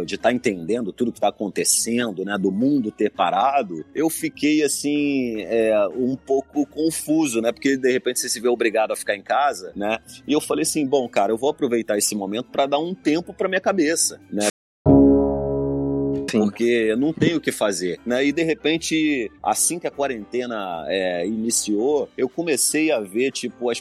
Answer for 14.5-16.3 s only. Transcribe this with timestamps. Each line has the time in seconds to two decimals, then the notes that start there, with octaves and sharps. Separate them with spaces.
14.86 C#2 C#3